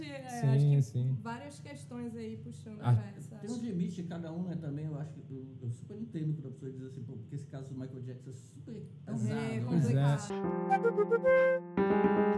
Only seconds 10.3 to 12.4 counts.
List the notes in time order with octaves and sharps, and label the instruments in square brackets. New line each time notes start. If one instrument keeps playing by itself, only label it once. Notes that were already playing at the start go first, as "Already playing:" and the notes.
Already playing: [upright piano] G3
F3
[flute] G5
A#4
G#4
A#4
C5
[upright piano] G3
G#3
G3
G#3